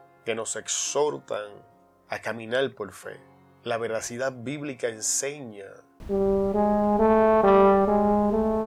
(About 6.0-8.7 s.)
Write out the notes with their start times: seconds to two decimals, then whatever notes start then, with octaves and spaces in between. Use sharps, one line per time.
6.10 G3
6.54 G#3
6.99 A3
7.43 G3
7.87 G#3
8.33 A3